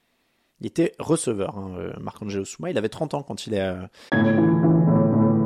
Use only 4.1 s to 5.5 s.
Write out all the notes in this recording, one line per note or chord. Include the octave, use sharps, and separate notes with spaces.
A2 G#6
E3
E3
A2
A2